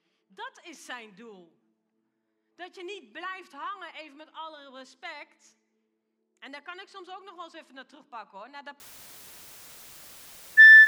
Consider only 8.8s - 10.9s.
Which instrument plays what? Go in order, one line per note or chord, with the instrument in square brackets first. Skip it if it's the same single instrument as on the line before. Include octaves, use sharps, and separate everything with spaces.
[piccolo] A6